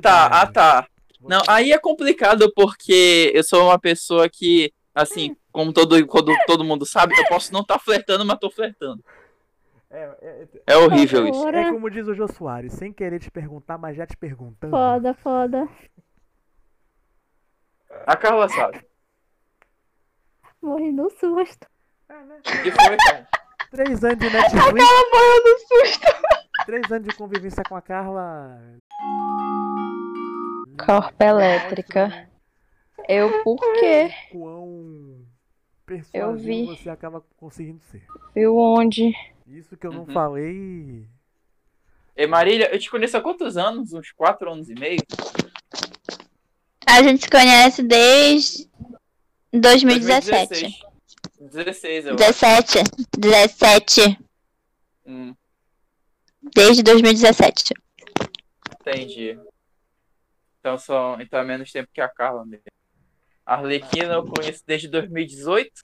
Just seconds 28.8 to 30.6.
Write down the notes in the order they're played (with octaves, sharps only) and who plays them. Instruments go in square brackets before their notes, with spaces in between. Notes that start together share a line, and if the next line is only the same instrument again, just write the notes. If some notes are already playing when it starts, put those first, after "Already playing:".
[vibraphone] G#5
G#3 C#4 F4 G5
G#5
D6
D#6
G#3 C#4 F4 D6
A#3 D4 F4
A#3 D4 F4 D6
D#6
E6
D#6